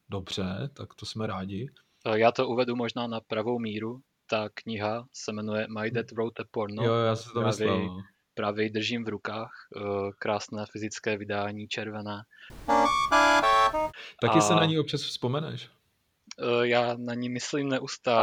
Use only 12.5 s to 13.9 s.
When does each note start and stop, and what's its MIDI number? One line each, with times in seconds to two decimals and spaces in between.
12.68 12.84 58
12.68 12.84 61
12.68 12.84 62
12.85 13.05 85
12.85 13.05 86
13.12 13.39 62
13.12 13.39 64
13.12 13.39 77
13.12 13.39 80
13.12 13.39 86
13.12 13.39 90
13.43 13.66 69
13.43 13.66 73
13.43 13.66 76
13.43 13.66 79
13.43 13.66 81
13.73 13.85 63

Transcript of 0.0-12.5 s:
Dobře, tak to jsme rádi. Eh, Já to uvedu možná na pravou míru. Ta kniha se jmenuje My Dad Wrote a Porno. jo, já si to právě- myslel. no. Právě ji držím v rukách. eh, Krásné fyzické vydání, červené.